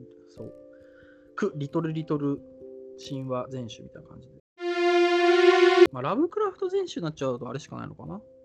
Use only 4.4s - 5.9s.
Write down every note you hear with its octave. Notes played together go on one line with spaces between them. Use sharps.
F4
F#4